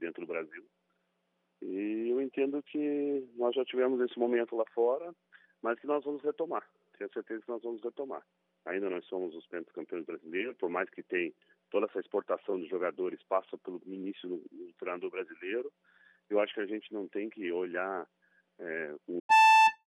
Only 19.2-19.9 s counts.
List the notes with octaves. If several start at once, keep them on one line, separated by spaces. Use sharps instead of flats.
A5